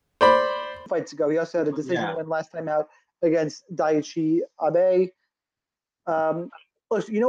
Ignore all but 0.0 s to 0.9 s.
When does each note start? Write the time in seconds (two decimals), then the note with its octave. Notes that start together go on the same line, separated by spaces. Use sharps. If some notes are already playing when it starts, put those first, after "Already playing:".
0.21 C5 D5 B5